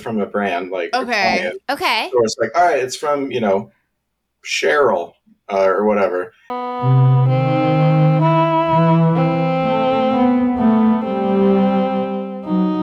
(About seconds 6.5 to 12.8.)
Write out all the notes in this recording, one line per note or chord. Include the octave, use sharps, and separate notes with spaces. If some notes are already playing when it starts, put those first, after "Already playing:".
Already playing: B3
C3
D#3 C4
E4
E3
C4
A3
B3
A3 B3
G3 C4
F#3 D#4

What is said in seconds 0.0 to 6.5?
from a brand like Okay. Okay. So it's like, all right, it's from you know Cheryl uh, or whatever,